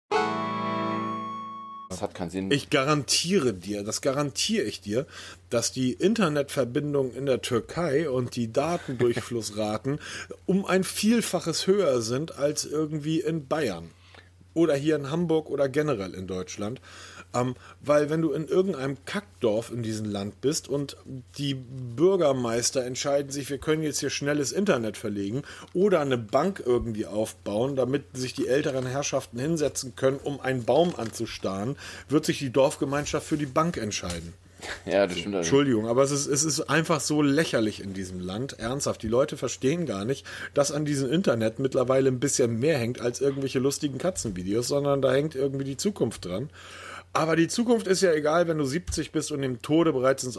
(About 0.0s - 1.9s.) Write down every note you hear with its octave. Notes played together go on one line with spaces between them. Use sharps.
A2 E3 G3 E4 G#4 A4 F#5 C#6